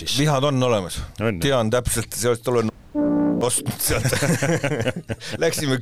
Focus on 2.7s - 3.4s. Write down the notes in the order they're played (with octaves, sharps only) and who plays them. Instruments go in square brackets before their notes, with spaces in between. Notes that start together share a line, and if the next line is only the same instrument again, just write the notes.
[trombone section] G#2 F3 A#3 D4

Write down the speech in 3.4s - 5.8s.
ostnud sealt. Läksime